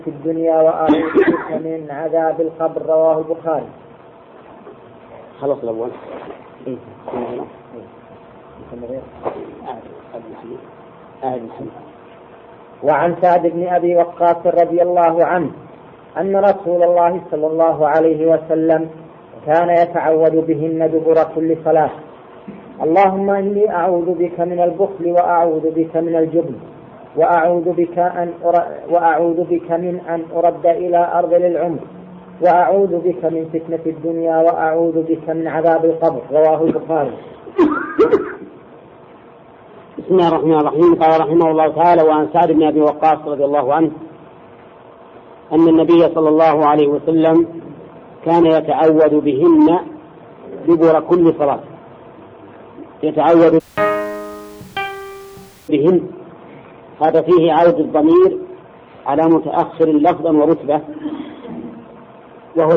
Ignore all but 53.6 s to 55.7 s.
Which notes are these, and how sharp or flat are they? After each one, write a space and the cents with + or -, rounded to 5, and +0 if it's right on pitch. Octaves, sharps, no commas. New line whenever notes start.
G#3 +0 D#4 +0 D#5 +0
G4 +0 G5 +0